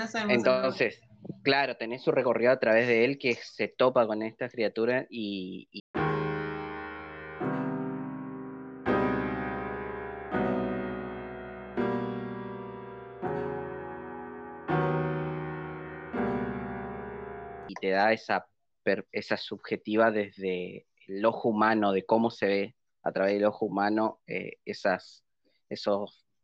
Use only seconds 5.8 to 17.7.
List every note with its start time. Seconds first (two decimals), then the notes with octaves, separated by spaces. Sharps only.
5.95 D#2 D#3 G#3
7.40 C3 D#3 G3 B3
8.86 C#2 B2 G3 C4 D#4
10.31 C2 B2 F#3 B3 D#4
11.77 B2 G3 A#3
13.22 E2 C#3 F#3
14.68 D#2 D#3 F#3 B3
16.13 C#2 B2 G3 A#3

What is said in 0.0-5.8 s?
entonces, claro, tenés su recorrido a través de él que se topa con esta criatura y,